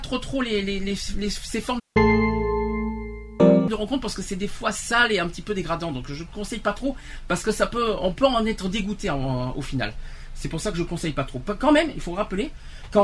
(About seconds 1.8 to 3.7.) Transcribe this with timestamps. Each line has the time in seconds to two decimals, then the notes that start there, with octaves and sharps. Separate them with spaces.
1.96 A1 A3 G#4 A5 C6 C7
3.40 F3 G3 C4 A#4 D5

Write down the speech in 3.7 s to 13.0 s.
de rencontres parce que c'est des fois sales et un petit peu dégradant. Donc je ne conseille pas trop parce que ça peut, on peut en être dégoûté au final. C'est pour ça que je conseille pas trop. Quand même, il faut rappeler qu'en